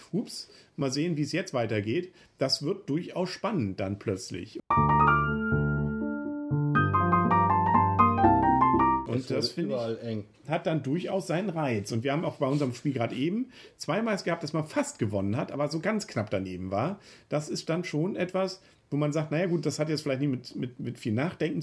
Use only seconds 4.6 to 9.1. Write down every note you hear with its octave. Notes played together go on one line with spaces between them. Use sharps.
A#5 D6
D2
A#5 D6
A3 D#6
D6 F6
A3
D2
A3
D4
D4
D3
G2 D#6 G6
C6 D#6
F3
C6 D#6
G2
A#5 D6
F3 A5 C6
A#5
G2 A5 C6
A#3 C6 D#6
G5
C2 F5 A5
G5 A#5
C3
A5 C6
C2
A#5 D6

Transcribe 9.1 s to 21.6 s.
Und das wurde finde ich eng. hat dann durchaus seinen Reiz. Und wir haben auch bei unserem Spiel gerade eben zweimal es gehabt, dass man fast gewonnen hat, aber so ganz knapp daneben war. Das ist dann schon etwas, wo man sagt, naja gut, das hat jetzt vielleicht nicht mit, mit, mit viel Nachdenken